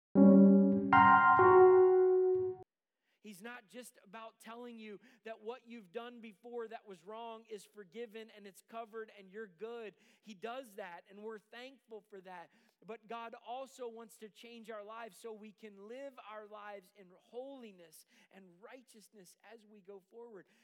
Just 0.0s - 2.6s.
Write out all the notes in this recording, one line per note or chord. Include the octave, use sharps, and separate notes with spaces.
G3 C#4
F#5 G5 A#5 C6 F6
F#4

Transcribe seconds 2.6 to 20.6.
He's not just about telling you that what you've done before that was wrong is forgiven and it's covered and you're good. He does that, and we're thankful for that. But God also wants to change our lives so we can live our lives in holiness and righteousness as we go forward.